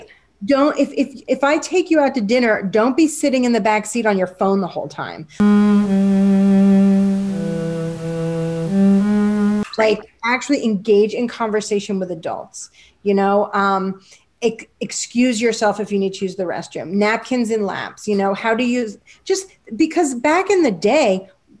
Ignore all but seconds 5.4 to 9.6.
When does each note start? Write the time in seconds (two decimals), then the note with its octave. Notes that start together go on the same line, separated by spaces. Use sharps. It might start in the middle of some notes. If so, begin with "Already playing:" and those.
Already playing: G#3
5.89 G3
7.29 E3
7.99 E3
8.69 G3
9.03 G#3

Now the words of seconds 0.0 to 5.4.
Right. Don't if if if I take you out to dinner, don't be sitting in the back seat on your phone the whole time.